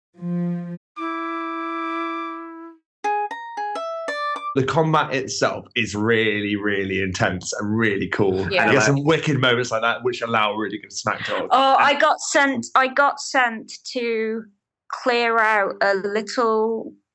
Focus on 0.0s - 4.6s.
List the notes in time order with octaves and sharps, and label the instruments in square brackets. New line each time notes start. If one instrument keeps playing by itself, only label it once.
[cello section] F3
[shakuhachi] E4 [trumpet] D6
[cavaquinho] G#4
A#5
G#4
E5
D5
D6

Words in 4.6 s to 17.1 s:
the combat itself is really, really intense and really cool. Yeah. And you get some wicked moments like that, which allow really good smack talk. Oh, I got sent. I got sent to clear out a little